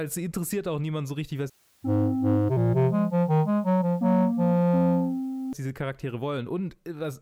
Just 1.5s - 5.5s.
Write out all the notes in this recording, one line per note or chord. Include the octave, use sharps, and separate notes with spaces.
G#2 C4
G#2
C3
A#2 F3
C3
G#3
F3
D#3
G#3
F#3
F3
F#3 A#3
F3
C4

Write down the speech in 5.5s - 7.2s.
diese Charaktere wollen. Und was,